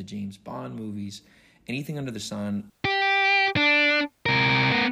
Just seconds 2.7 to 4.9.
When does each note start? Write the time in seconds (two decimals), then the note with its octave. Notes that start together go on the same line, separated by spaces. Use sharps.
2.85 G4
3.56 D4
4.26 C3 A#4
4.72 B3 A#4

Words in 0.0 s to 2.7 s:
James Bond movies anything under the sun,